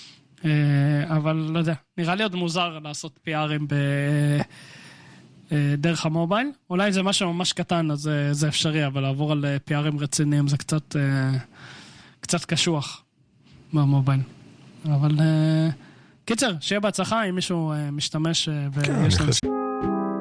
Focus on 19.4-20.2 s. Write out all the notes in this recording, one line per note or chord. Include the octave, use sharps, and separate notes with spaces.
C4 G#4
G3 E4 G4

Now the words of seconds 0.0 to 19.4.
אה, אבל לא יודע, נראה לי עוד מוזר לעשות PRים ב... אה, דרך המובייל. אולי זה משהו ממש קטן אז זה אפשרי, אבל לעבור על PRים רציניים זה קצת, קצת קשוח במובייל. אבל אה, קיצר, שיהיה בהצלחה אם מישהו אה, משתמש אה, כן, ויש אני לו חושב.